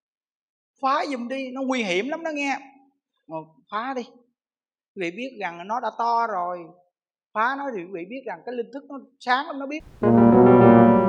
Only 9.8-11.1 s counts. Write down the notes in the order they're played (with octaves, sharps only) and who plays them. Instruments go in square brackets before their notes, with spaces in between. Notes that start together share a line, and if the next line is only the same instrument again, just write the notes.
[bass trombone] A#2 [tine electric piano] G#3
[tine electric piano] G3
[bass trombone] B2 [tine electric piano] F#3
[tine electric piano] G3
[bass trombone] A#2 [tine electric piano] G3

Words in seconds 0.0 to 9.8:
Phá giùm đi, nó nguy hiểm lắm đó nghe. Mà phá đi. Quý vị biết rằng nó đã to rồi. Phá nó thì quý vị biết rằng cái linh thức nó sáng lắm, nó biết